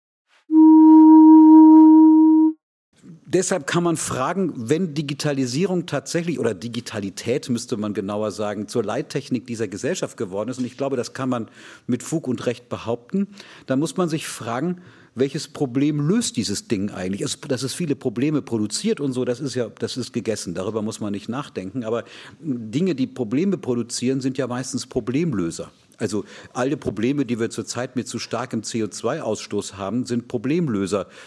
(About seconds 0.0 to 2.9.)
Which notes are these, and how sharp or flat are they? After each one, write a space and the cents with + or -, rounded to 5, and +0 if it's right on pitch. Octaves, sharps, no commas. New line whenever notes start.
D#4 +20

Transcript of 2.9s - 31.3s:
deshalb kann man fragen, wenn Digitalisierung tatsächlich oder Digitalität müsste man genauer sagen, zur Leittechnik dieser Gesellschaft geworden ist, und ich glaube, das kann man mit Fug und Recht behaupten, dann muss man sich fragen, welches Problem löst dieses Ding eigentlich? Also, dass es viele Probleme produziert und so, das ist ja, das ist gegessen. Darüber muss man nicht nachdenken. Aber Dinge, die Probleme produzieren, sind ja meistens Problemlöser. Also alle Probleme, die wir zurzeit mit zu starkem CO2-Ausstoß haben, sind Problemlöser,